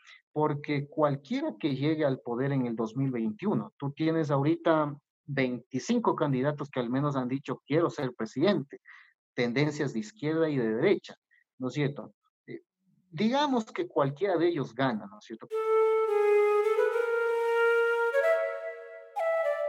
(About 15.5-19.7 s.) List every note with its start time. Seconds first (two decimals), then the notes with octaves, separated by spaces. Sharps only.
15.51 A4
16.07 G#4
16.63 A4
16.77 B4
16.91 A#4
18.13 C#5
18.22 E5
19.16 G#5
19.20 E5
19.44 D5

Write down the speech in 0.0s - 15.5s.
Porque cualquiera que llegue al poder en el 2021, tú tienes ahorita 25 candidatos que al menos han dicho quiero ser presidente, tendencias de izquierda y de derecha, ¿no es cierto? Digamos que cualquiera de ellos gana, ¿no es cierto?